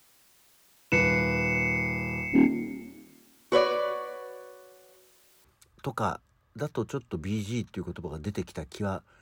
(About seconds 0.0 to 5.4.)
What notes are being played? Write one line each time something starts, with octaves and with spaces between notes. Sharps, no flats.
D#1 B4 C7 C#7 E7
D#1
F#4 B4 C#5 D5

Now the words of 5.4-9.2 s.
とか だとちょっと BG っていう言葉が出てきた気は